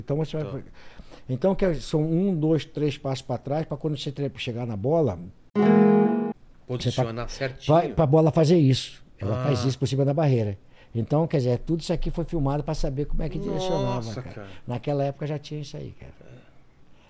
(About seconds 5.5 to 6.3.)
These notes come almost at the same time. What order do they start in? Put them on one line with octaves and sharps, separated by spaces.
G#3 F#4 E3 A#3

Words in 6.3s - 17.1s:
Posicionar certinho. para a bola fazer isso. Ela Ah. faz isso por cima da barreira. Então, quer dizer, tudo isso aqui foi filmado para saber como é que direcionava. Nossa, cara. cara. Naquela época já tinha isso aí, cara. Cara.